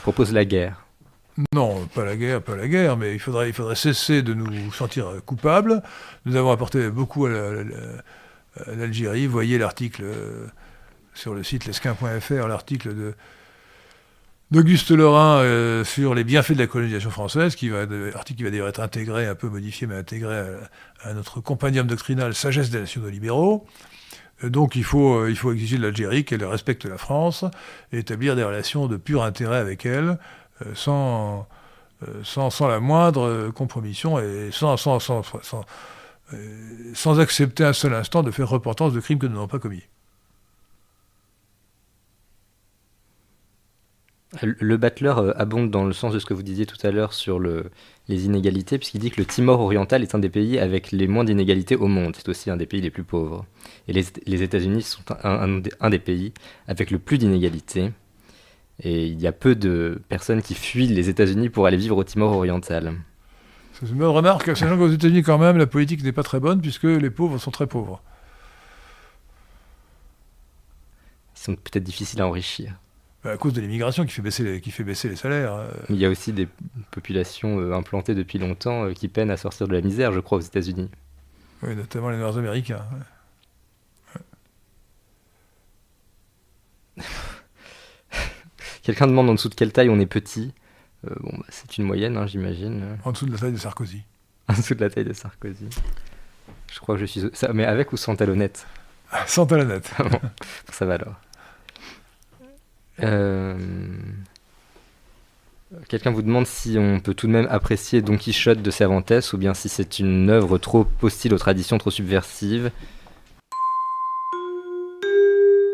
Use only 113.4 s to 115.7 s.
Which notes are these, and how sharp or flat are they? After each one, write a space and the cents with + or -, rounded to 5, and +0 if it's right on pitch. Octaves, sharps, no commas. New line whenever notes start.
C6 -10
F4 +40
G4 +40